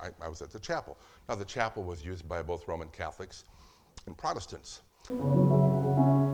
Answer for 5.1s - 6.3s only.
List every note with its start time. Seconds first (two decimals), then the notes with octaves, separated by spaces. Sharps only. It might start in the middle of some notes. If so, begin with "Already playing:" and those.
Already playing: B3
5.19 C#3
5.27 C#5
5.34 F#3
5.50 C#3 E5
5.66 C#3
5.74 F#5
5.81 C#3
5.97 C#4 E5